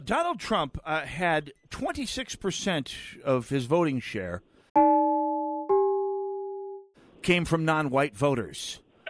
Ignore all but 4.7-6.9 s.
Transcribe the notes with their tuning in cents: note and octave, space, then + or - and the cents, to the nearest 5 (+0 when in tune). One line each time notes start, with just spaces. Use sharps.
D#4 +0 D5 +0 A5 -35
G4 +0 G#5 +0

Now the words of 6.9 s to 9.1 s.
came from non-white voters.